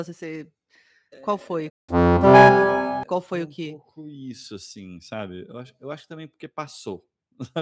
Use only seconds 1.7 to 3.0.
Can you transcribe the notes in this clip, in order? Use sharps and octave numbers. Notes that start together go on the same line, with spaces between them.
F2
C3 G3
G#5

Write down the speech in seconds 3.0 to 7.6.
Qual foi o um que? pouco isso, assim, sabe? Eu acho, eu acho também porque passou.